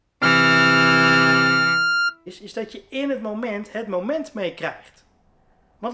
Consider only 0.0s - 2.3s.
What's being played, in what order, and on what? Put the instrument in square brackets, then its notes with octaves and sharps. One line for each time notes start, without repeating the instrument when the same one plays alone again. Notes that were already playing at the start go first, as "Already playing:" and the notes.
[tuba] C3 [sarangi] E3 [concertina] F6